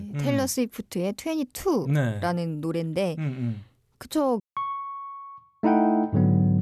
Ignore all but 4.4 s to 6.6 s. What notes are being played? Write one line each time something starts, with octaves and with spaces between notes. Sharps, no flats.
C#6
A3 D#4 E4 F#5 G5
G#2 D3 F#3 B3